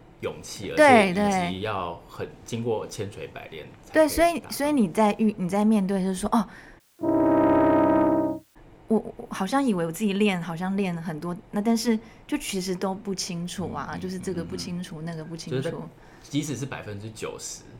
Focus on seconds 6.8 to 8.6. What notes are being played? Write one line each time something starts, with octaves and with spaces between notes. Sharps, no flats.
C2 G2 C#4 D#4 E4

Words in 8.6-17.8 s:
我我好像以为我自己练，好像练了很多，那但是就其实都不清楚啊，嗯、就是这个不清楚，嗯、那个不清楚。就是、即使是百分之九十，